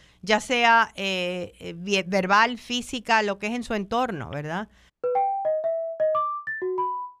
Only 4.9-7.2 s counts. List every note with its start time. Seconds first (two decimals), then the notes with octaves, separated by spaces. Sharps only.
5.04 B4
5.15 G5
5.45 D#5
5.64 E5
6.00 D#5
6.15 D6
6.47 A6
6.62 F#4
6.78 B5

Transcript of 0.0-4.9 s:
ya sea eh, eh verbal, física, lo que es en su entorno, ¿verdad?